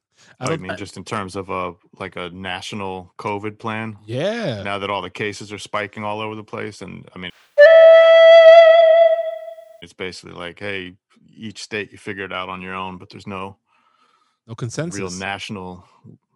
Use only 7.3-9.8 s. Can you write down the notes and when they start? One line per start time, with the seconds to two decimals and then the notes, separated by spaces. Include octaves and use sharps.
7.58 D5
7.65 E5